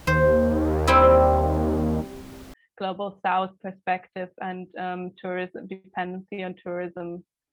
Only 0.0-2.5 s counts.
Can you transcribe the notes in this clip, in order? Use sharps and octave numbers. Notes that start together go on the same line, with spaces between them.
D#2 C5
G3 C4 E4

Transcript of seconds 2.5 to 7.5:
global south perspective and um, tourism dependency on tourism